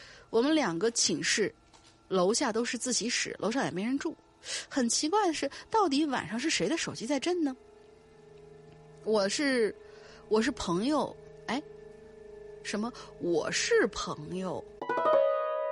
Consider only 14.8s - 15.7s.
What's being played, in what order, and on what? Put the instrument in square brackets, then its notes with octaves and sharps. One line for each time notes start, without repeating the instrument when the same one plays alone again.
[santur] B5
B4
E5
D#5
C#5